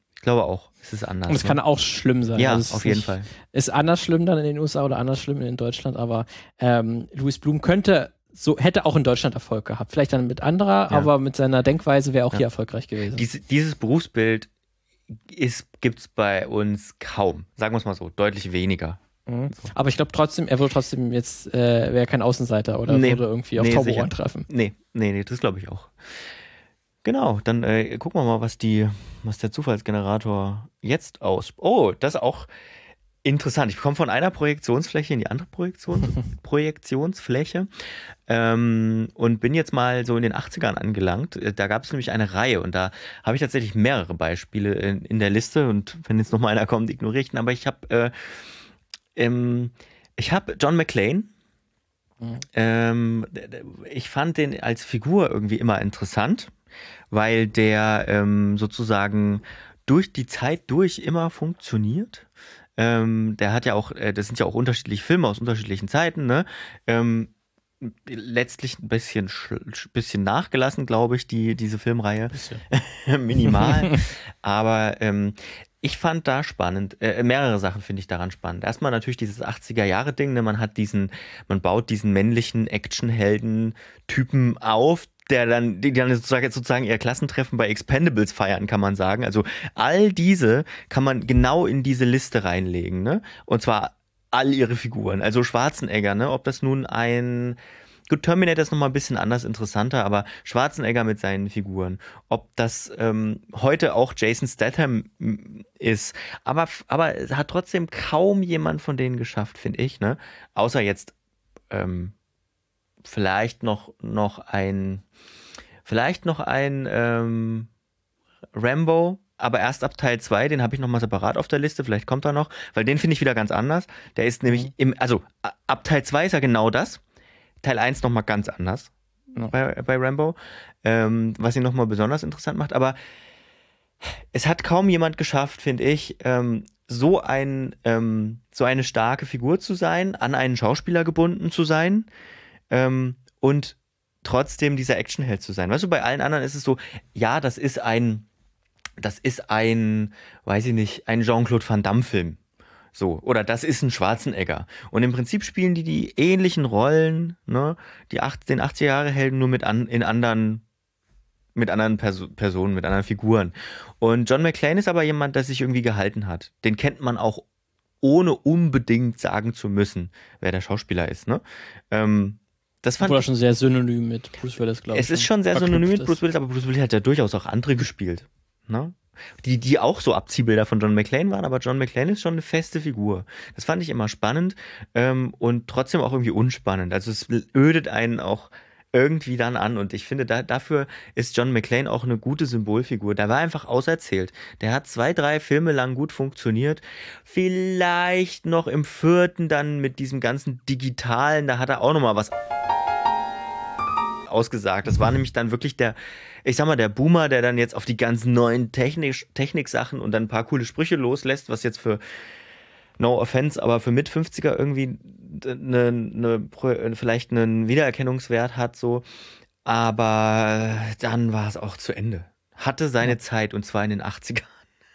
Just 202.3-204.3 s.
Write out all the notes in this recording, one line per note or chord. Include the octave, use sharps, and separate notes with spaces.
D5 F5
F5 G#5
G#5
G5 A#5
F5 G#5
G5 A#5
D6
D#6
A#5 D6